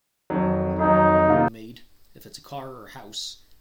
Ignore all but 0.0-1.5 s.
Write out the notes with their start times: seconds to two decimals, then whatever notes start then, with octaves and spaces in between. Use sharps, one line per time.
0.30 F2 D#3 F#3
0.79 F2 D#3 F#3 D#4
1.28 C3 D#3 A#3 F4